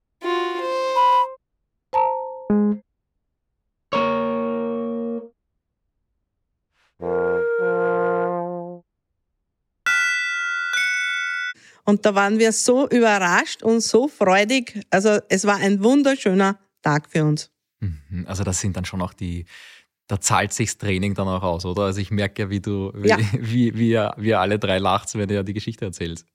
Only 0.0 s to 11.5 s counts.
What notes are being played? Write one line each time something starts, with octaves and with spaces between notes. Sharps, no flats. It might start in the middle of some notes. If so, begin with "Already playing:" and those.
F4 F#4
C5
B5
C5 A5 A#5
G#3
A#3 A#4 C#5
F2 A#4
F3
F6 F#6 B6 E7
F#6 C#7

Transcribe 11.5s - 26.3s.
Und da waren wir so überrascht und so freudig. Also es war ein wunderschöner Tag für uns. Mhm. Also das sind dann schon auch die, da zahlt sich's Training dann auch aus, oder? Also ich merke ja, wie du, wie, ja. wie, wie, wie ihr alle drei lacht, wenn ihr die Geschichte erzählt.